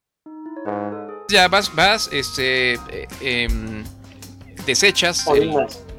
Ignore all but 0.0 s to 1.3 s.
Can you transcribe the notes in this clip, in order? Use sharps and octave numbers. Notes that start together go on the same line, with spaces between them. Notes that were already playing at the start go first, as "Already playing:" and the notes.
D#4
E4
C#5
G#2 B4
A4
G#4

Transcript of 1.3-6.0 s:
ya vas, vas, este, eh, em, desechas el, Orinas.